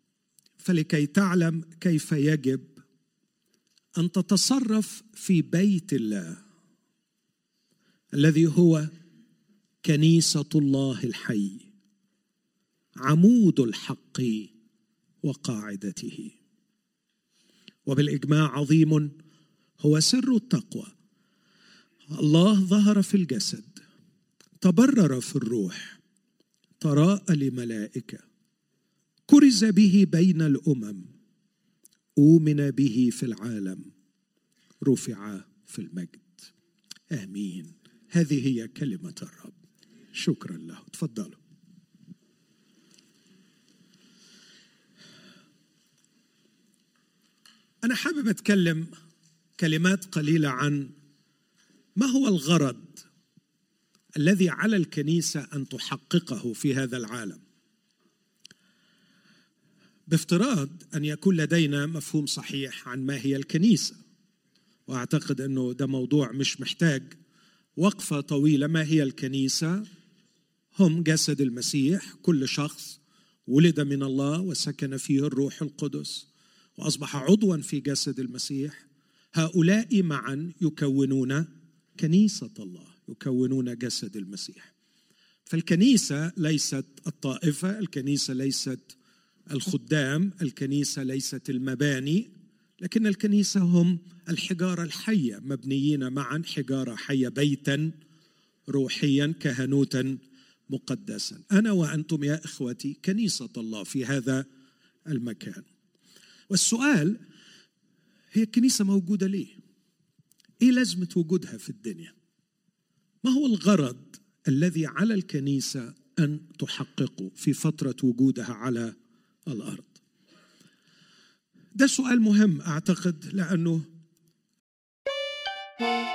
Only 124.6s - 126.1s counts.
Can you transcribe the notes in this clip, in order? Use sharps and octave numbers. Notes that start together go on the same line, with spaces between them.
C#5 D5
G5 G6
A#3 F4 A4 F#5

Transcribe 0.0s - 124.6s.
فلكي تعلم كيف يجب أن تتصرف في بيت الله الذي هو كنيسة الله الحي عمود الحق وقاعدته. وبالإجماع عظيم هو سر التقوى. الله ظهر في الجسد تبرر في الروح تراءى لملائكة كرز به بين الأمم. اومن به في العالم. رفع في المجد. آمين. هذه هي كلمة الرب. شكرا له. تفضلوا. أنا حابب أتكلم كلمات قليلة عن ما هو الغرض الذي على الكنيسة أن تحققه في هذا العالم. بافتراض أن يكون لدينا مفهوم صحيح عن ما هي الكنيسة. وأعتقد أنه ده موضوع مش محتاج وقفة طويلة. ما هي الكنيسة؟ هم جسد المسيح كل شخص ولد من الله وسكن فيه الروح القدس. وأصبح عضوا في جسد المسيح. هؤلاء معا يكونون كنيسة الله يكونون جسد المسيح. فالكنيسة ليست الطائفة الكنيسة ليست الخدام الكنيسة ليست المباني لكن الكنيسة هم الحجارة الحية مبنيين معا حجارة حية بيتا روحيا كهنوتا مقدسا. أنا وأنتم يا إخوتي كنيسة الله في هذا المكان. والسؤال هي الكنيسة موجودة ليه؟ إيه لازمة وجودها في الدنيا؟ ما هو الغرض الذي على الكنيسة أن تحققه في فترة وجودها على الأرض. ده سؤال مهم أعتقد لأنه